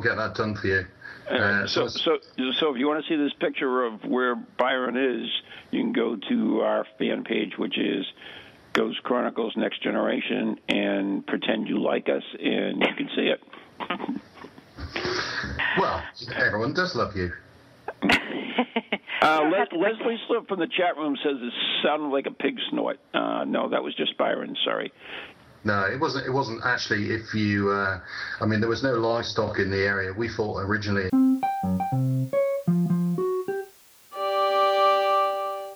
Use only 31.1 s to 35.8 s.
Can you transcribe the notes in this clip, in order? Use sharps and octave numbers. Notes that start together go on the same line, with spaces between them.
C4
G5
F#2
G5
C3
C#5
F3
F3
F#4
G4
G4 D5